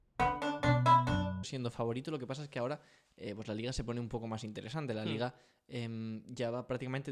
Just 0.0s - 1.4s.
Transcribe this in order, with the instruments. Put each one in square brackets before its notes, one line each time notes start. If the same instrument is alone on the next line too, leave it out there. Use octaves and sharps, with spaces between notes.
[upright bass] D3 [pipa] B3
[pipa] D4
[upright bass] B2 [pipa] D4
[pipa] E4
[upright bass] F#2 [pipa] D4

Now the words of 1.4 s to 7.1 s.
siendo favorito, lo que pasa es que ahora eh, pues la liga se pone un poco más interesante. La Hmm. liga em, ya va prácticamente